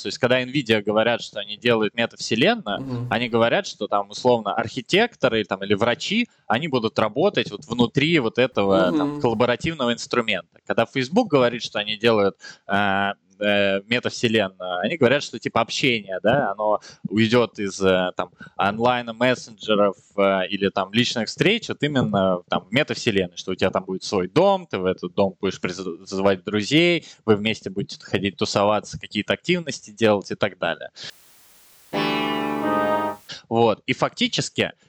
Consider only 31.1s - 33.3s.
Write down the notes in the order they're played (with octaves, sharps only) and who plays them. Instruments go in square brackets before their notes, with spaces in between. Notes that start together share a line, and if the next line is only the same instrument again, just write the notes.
[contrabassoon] D2 [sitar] E3 G3 A3
[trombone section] G#2 D#4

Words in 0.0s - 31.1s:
То есть когда Nvidia говорят, что они делают метавселенную, mm-hmm. они говорят, что там условно архитекторы там, или врачи, они будут работать вот внутри вот этого mm-hmm. там, коллаборативного инструмента. Когда Facebook говорит, что они делают э, э, метавселенную, они говорят, что типа общение, да, оно уйдет из э, там онлайна, мессенджеров э, или там личных встреч, вот именно там метавселенной, что у тебя там будет свой дом, ты в этот дом будешь призывать друзей, вы вместе будете ходить тусоваться, какие-то активности делать и так далее.